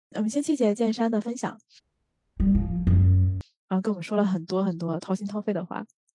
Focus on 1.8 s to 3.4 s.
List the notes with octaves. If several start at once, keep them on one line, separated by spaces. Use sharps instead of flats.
G3
F3
F#2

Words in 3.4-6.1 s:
然后跟我们说了很多很多掏心掏肺的话。